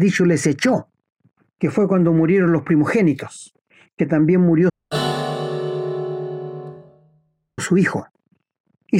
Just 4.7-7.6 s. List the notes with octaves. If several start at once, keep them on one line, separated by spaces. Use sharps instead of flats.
D3 D#3 F#3 G#3 A3 B3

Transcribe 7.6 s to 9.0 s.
su hijo. Y